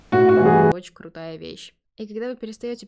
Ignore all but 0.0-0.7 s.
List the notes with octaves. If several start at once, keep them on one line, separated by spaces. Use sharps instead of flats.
A2 F#4
F#4
E3 G3
G#4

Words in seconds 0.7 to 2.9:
очень крутая вещь. И когда вы перестаете